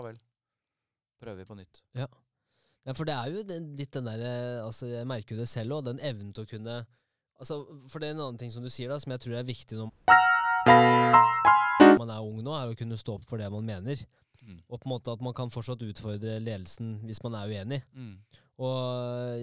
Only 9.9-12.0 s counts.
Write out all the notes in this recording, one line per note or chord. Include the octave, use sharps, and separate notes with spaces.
F#5 A#5 E6 F6 A#6
B2 A4 F5 B5 A#6
A#5 C6 E6
G#5 B5 C6 F6
G#3 D4 D#4 F#4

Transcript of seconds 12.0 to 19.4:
man er ung nå, er å kunne stå opp for det man mener. Mm. Og på en måte at man kan fortsatt utfordre ledelsen hvis man er uenig. Mm. Og